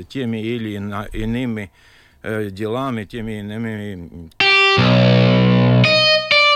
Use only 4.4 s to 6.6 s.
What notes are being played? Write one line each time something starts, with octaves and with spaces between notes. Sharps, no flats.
G4
B1
D#5
D5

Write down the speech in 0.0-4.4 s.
теми или иными э, делами, теми иными